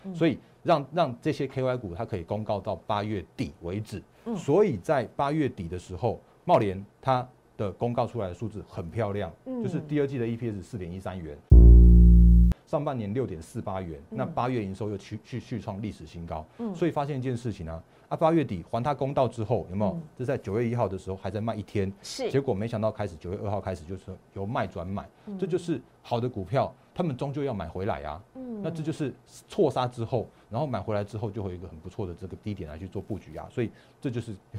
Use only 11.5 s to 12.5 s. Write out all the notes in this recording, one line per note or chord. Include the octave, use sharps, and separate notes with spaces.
A#1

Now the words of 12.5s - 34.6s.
上半年六点四八元，那八月营收又去去续创历史新高，所以发现一件事情啊，啊八月底还他公道之后，有没有？就在九月一号的时候还在卖一天，是，结果没想到开始九月二号开始就是由卖转买，这就是好的股票，他们终究要买回来啊，嗯，那这就是错杀之后。然后买回来之后，就会有一个很不错的这个低点来去做布局啊，所以这就是